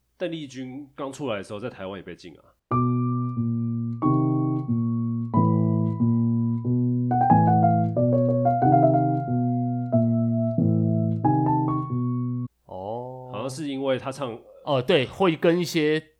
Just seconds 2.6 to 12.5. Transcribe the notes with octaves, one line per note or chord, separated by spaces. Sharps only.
B2 D6
A#2
C3 D#3 C#6
A#2
A2 E3 B5
A#2
B2
F#5
G5
A2 E3 G#5
F#5
F5
B2 D5
C#5
C#5
F5
C3 D#3 F#5
F5
E5
F5
B2
A#2 E5
A2 E3
C3 D#3 G#5
A5
C#6
B2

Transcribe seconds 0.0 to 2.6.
邓丽君刚出来的时候，在台湾也被禁啊。